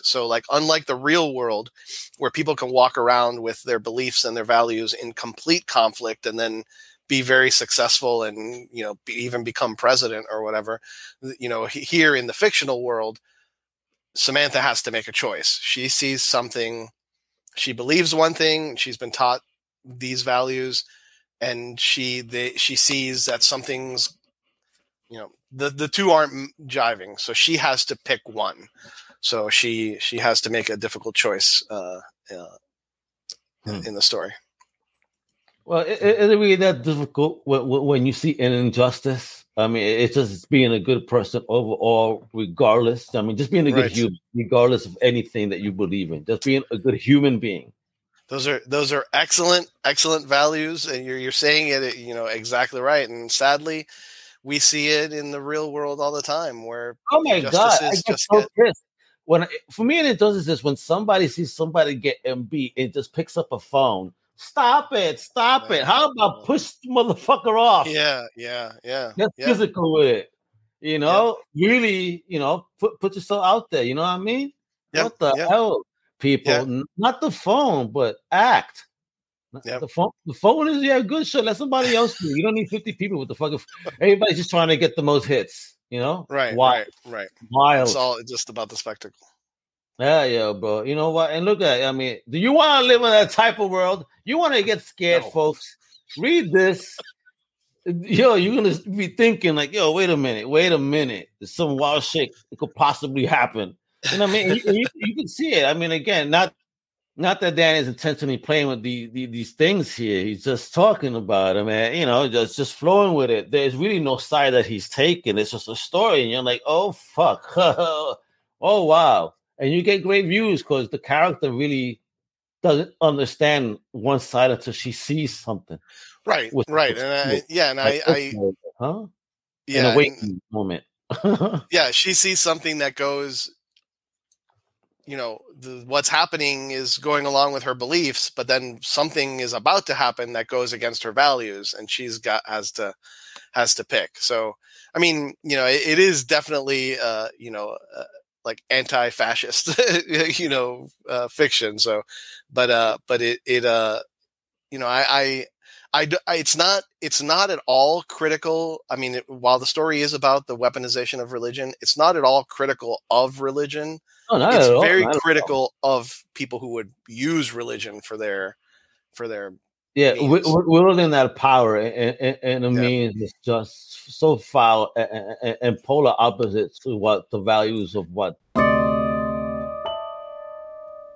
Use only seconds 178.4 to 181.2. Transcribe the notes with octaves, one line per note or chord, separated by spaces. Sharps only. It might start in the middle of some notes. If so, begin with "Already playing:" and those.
D2 C3 D5 D#5 C6 C#7
E5 A5 F#7